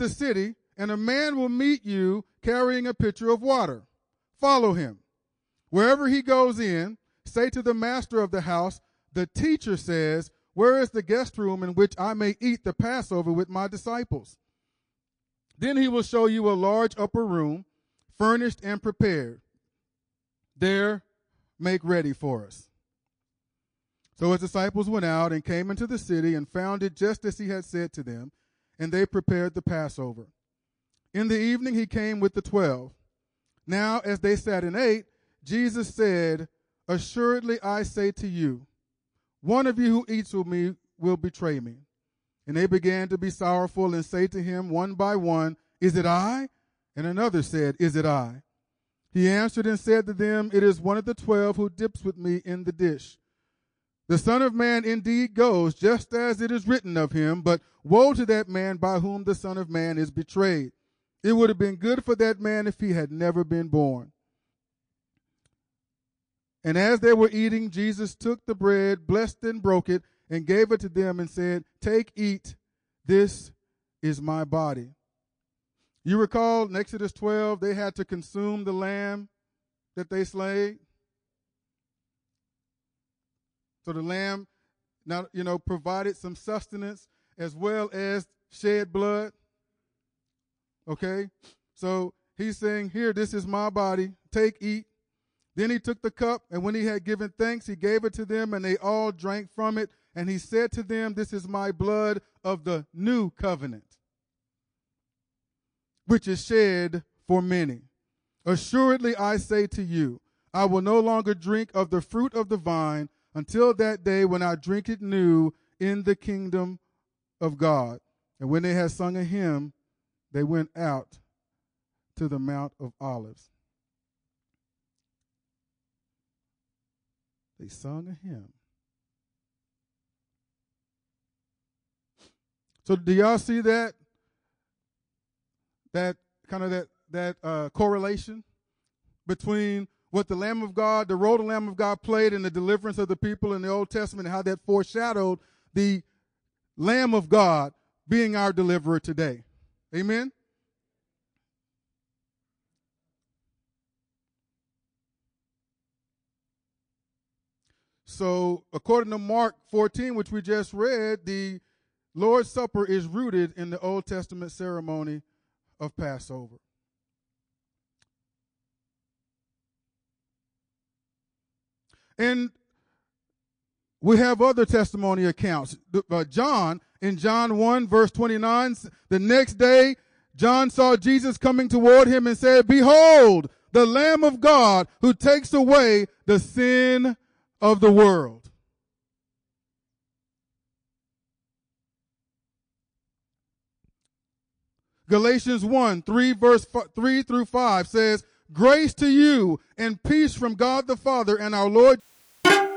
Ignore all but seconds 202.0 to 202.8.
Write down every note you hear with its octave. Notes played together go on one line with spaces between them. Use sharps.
F4
G4